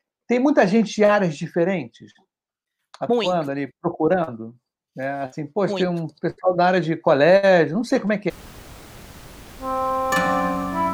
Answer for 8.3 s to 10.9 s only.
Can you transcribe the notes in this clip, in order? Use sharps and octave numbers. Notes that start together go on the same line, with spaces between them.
C4
F#2 D5
E4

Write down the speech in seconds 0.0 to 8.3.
tem muita gente de áreas diferentes atuando muito. ali, procurando? É, assim, poxa, tem um pessoal da área de colégio, não sei como é que